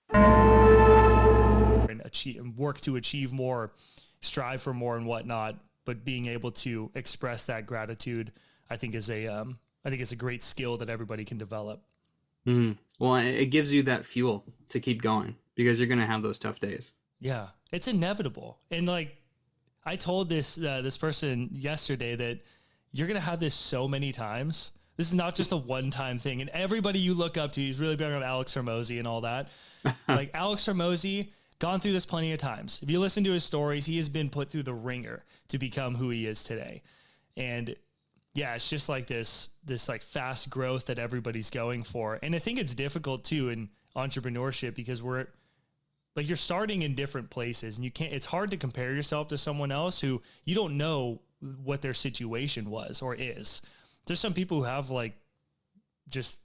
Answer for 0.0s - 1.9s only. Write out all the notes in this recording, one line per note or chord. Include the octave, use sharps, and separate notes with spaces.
B1 A2 G#3 A4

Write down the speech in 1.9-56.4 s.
and achieve and work to achieve more, strive for more and whatnot. But being able to express that gratitude, I think is a um, I think it's a great skill that everybody can develop. Mm. Well, it gives you that fuel to keep going because you're going to have those tough days. Yeah, it's inevitable. And like I told this uh, this person yesterday that you're going to have this so many times This is not just a one time thing. And everybody you look up to, he's really big on Alex Hormozi and all that. like Alex Hormozi, gone through this plenty of times. If you listen to his stories, he has been put through the ringer to become who he is today. And yeah, it's just like this this like fast growth that everybody's going for. And I think it's difficult too in entrepreneurship because we're like you're starting in different places and you can't it's hard to compare yourself to someone else who you don't know what their situation was or is. There's some people who have like just